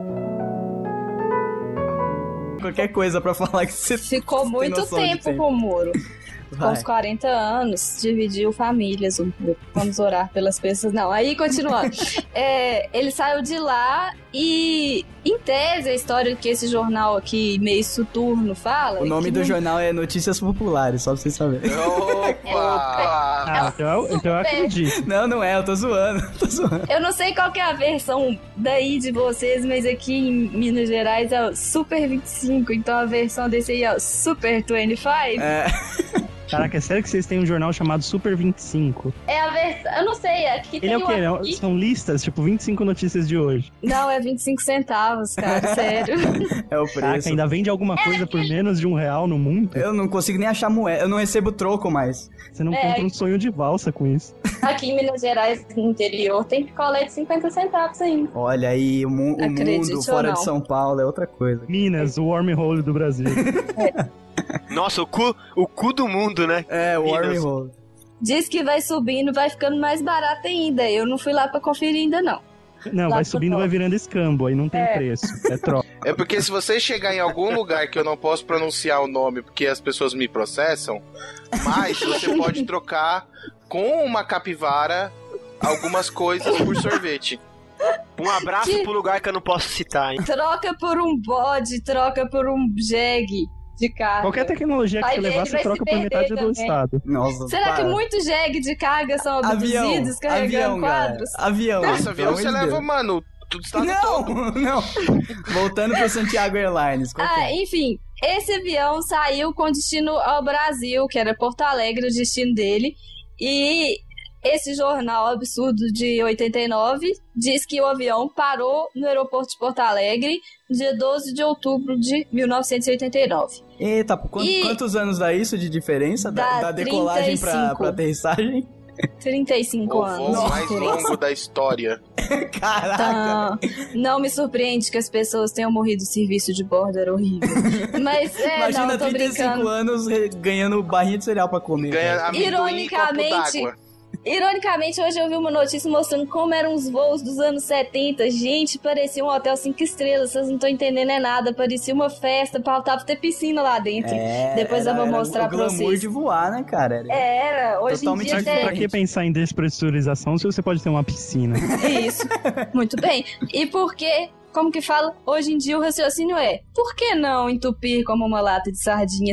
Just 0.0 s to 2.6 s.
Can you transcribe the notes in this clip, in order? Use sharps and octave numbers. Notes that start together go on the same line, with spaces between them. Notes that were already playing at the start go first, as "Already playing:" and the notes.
Already playing: F#3 E5
B2
E5
A3
B2 F#5
F#3
B2
B3 G#4 G#5
G#3
G#4 G#5
B3 A4 A5
B2 B4 B5
B3
B2
E2 C#5 C#6
A3 C#6
B4 B5
D3
D3
D3